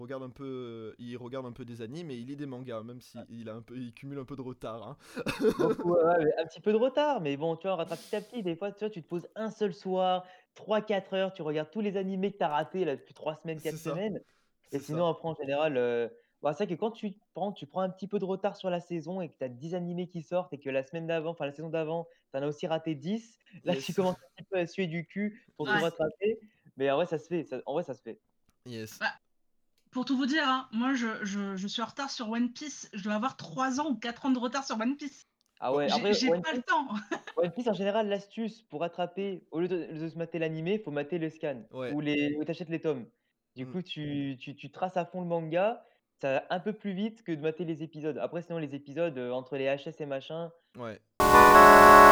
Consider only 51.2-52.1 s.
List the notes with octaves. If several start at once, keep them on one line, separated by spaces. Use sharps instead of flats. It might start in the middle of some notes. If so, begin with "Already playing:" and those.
Already playing: G#3 D4 F#4
B4 D5
C#5 E5